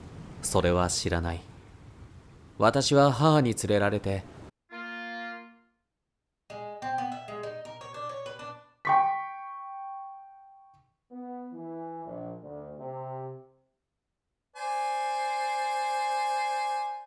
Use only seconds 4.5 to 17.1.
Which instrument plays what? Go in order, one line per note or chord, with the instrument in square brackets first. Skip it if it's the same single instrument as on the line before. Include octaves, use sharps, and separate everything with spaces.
[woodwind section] A#3 F4
[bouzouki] G#3
C4
B3
E5
G#3
D#4
A#4
C#5
D4
C#5
B4
D4
[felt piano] G5 C#6 B6
[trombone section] B3
E3
A#1
D2
C3
[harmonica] C5 D5 G#5